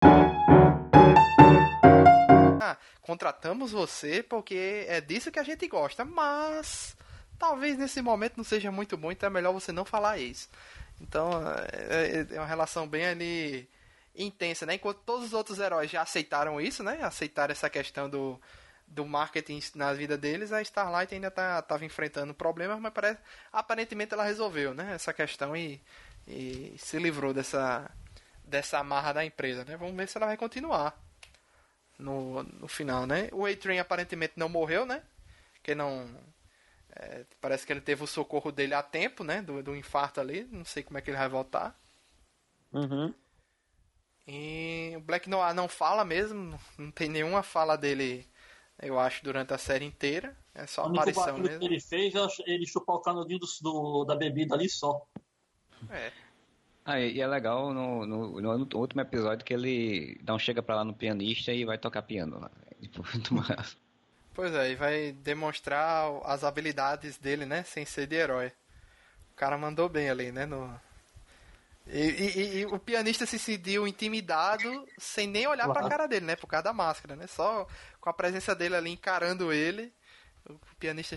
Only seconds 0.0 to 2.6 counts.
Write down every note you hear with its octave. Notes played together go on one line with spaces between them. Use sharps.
E1 D2 D3 F#3 G#5
E1 D2 D3 F#3
D#2 D3 F#3 G#5
A5
D#2 D3 F#3 A5
F#1 F#2 D#3 F#3 F5
F5
F#1 F#2 D#3 F#3 F5